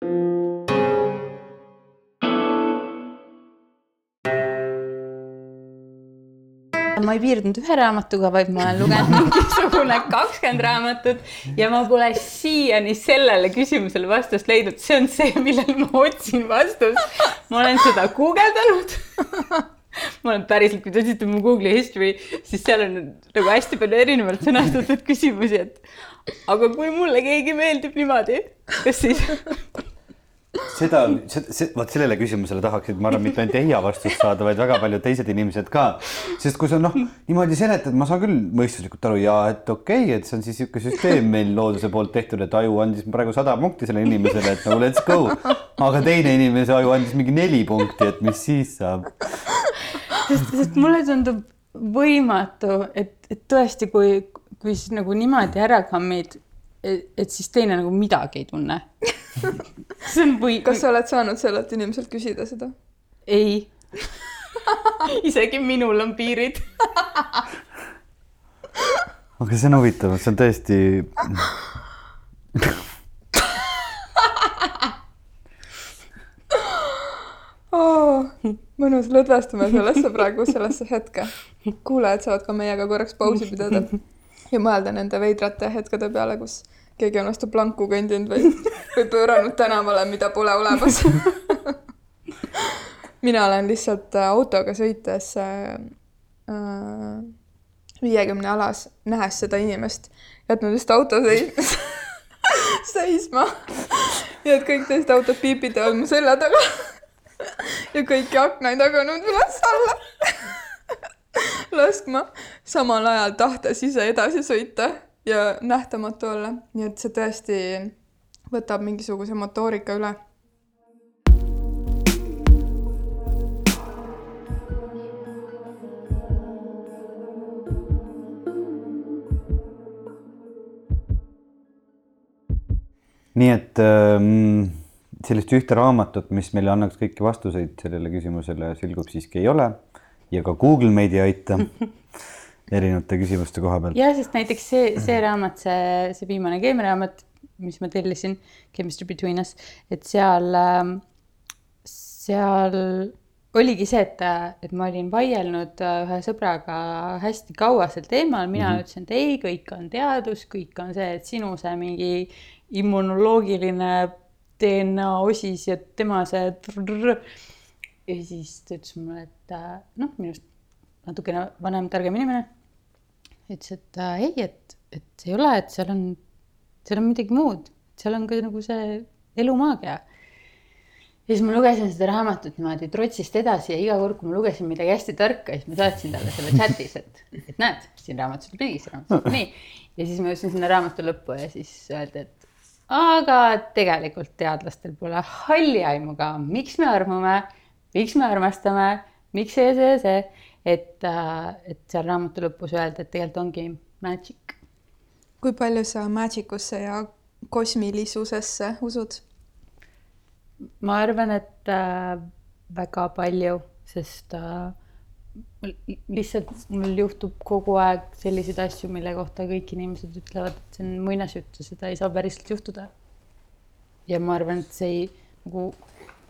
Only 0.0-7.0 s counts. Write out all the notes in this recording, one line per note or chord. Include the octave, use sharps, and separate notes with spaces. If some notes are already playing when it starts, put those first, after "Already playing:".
F3
C#3 G3 C4
B3 D4 E4 A4 B4 C#5
C3
E4